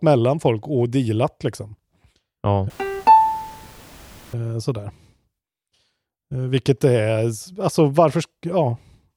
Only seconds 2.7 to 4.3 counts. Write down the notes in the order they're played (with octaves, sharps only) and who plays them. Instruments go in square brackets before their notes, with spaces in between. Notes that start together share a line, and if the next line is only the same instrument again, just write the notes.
[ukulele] G4
A5